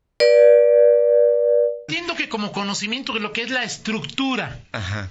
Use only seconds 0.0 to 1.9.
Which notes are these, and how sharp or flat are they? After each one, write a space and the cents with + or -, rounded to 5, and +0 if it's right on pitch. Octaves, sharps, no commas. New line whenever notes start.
B4 -40 D5 +0